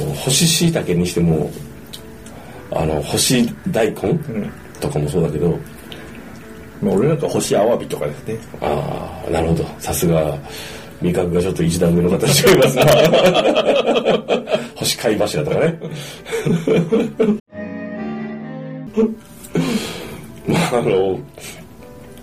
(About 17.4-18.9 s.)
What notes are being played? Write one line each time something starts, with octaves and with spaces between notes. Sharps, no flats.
F#2 E3 G#3 A3 D#5
D2 D#3 G#3 G4 F5
D#3 C4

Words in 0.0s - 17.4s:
干し椎茸にしても、あの、干し大根、とかもそうだけど、まあ俺なんか星アワビとかですねああ、なるほど。さすが、味覚がちょっと一段上の方違いますが。干し貝柱とかね。